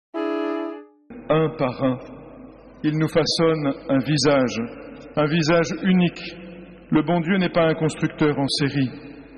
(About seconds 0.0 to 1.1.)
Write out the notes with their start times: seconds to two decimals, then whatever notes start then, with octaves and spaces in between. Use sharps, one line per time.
0.15 D4 E4 G#4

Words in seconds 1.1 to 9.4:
un par un. Il nous façonne un visage, un visage unique. Le bon Dieu n'est pas un constructeur en série.